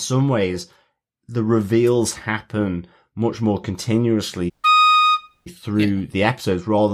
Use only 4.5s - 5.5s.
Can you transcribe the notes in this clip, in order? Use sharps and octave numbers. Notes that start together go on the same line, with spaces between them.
D#6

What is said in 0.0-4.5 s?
some ways, the reveals happen much more continuously